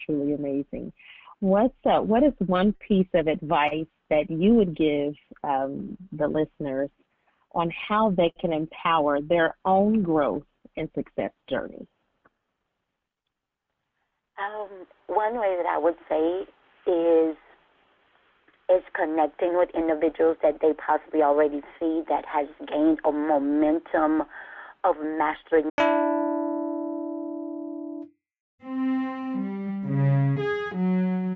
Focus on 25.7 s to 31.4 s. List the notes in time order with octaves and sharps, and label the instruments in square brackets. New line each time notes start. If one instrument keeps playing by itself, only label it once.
[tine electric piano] D4 E4
[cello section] C4
G3
C#3
G#4
F#3